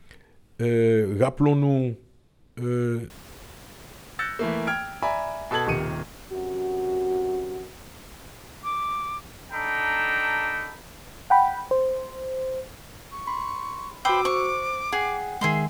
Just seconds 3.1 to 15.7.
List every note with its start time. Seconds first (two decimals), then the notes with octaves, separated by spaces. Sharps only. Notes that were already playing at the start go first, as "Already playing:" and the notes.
4.19 E6 F#6 G6 A6 A#6 C#7
4.39 E3 A3 A#3
4.67 G5 F6 G#6 D7
5.02 D5 E5 G#5 A#5 B5
5.51 B2 A4 A5 G#6 F#7
5.67 D#1 C3 D#3 C#7 D#7
6.31 F#2 C3 F#4
8.64 D6
9.52 D4 D#4 A4 G5 A#5 B5
11.30 F#5 G5 B5
11.71 C5
13.12 C#6
13.27 B5 C6
14.05 F#4 B4 C5 G5 D6 E6
14.25 C5 C#6
14.93 G#4 F#5 G5
15.41 D#3 G#3 G#4 E5 C6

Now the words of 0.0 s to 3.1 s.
euh, rappelons-nous euh,